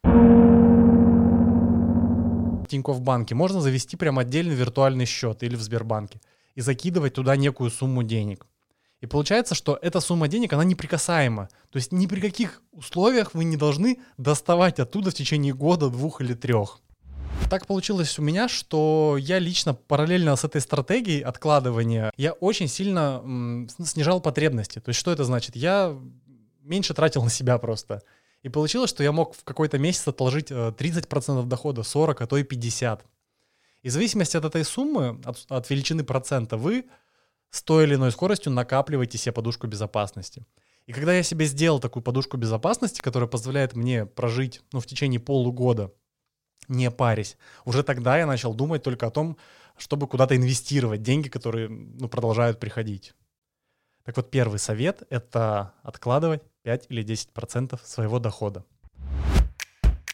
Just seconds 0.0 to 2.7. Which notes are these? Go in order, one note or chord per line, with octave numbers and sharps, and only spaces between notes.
G1 E2 F#3 A#3